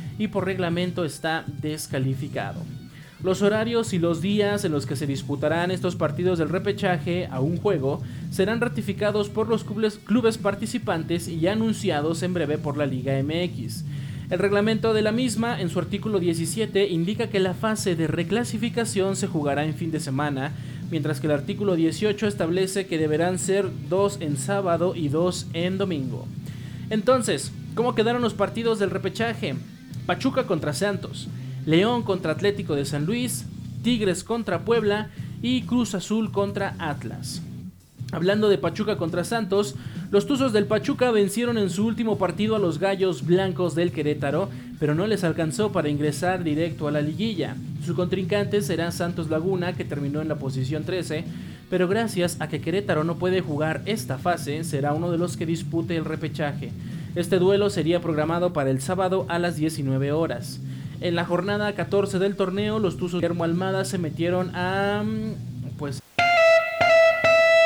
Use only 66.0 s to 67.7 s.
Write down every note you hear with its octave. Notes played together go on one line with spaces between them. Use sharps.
F5
E5
F5
E5
E5